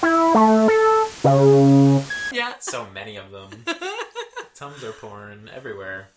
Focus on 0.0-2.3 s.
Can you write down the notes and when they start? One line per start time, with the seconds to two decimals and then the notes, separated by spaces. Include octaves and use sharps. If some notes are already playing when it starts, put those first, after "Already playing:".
0.03 E4
0.35 A3
0.68 A4
1.24 C#3
2.10 G#6